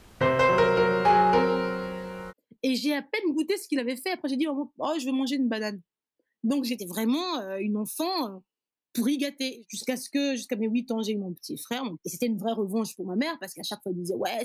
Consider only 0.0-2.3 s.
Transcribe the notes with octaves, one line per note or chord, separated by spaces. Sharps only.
C3 C5
C5
F#3
A#4
F#3 A#4
F#3 G#4
C4 A#4